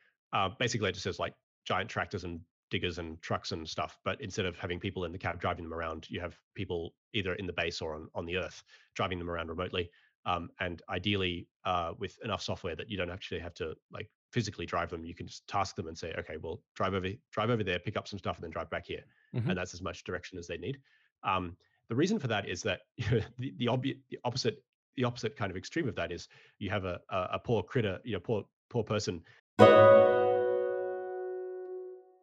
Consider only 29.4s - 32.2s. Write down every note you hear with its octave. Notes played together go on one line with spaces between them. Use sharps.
F#4 B4 C#5 D#5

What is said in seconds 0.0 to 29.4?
uh, basically, it just says like giant tractors and diggers and trucks and stuff. But instead of having people in the cab driving them around, you have people either in the base or on, on the earth driving them around remotely. Um, and ideally, uh, with enough software that you don't actually have to like physically drive them, you can just task them and say, okay, well, drive over, drive over there, pick up some stuff, and then drive back here. Mm-hmm. And that's as much direction as they need. Um, the reason for that is that the the, the opposite the opposite kind of extreme of that is you have a a, a poor critter, you know, poor poor person